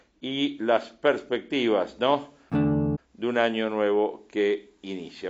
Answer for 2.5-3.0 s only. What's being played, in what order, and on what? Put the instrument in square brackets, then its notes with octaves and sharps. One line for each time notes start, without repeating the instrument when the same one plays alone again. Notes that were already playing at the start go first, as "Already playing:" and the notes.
[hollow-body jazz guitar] E2 D3 A3 D4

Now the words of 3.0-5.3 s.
De un año nuevo que inicia.